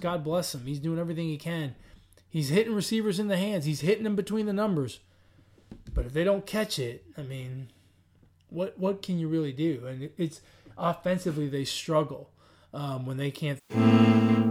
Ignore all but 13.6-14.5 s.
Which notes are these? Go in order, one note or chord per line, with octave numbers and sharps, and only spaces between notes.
A2 A#3 C4